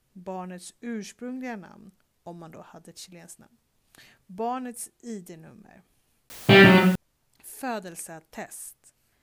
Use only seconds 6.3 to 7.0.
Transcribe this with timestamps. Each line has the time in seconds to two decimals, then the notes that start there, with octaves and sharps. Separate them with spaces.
6.50 G3
6.65 F#3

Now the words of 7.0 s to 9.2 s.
Födelseattest